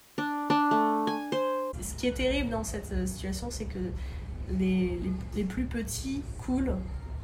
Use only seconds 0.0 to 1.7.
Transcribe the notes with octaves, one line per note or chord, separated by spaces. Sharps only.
D4
D4
A3
G#5
C5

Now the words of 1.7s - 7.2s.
Ce qui est terrible dans cette euh, situation, c'est que les, les, les, plus petits coulent,